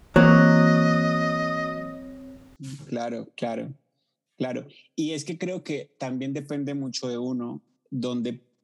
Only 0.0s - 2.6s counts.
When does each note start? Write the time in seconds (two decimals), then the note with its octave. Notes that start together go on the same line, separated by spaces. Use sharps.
0.16 E3 F#3 A#3 C4 C#5 D#5 F#6